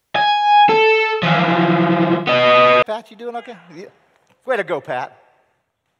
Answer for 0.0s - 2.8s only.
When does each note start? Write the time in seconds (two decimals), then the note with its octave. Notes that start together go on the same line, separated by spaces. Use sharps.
0.16 G#5
0.69 A4
1.23 E3 F3
2.27 B3 D#5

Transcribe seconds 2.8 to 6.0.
Pat, you doing okay? Yeah. Way to go, Pat.